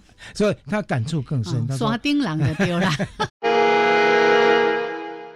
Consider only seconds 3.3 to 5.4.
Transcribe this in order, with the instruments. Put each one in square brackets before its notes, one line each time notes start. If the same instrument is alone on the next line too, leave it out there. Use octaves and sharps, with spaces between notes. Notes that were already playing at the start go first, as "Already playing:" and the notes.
[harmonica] E3 A#3 G#4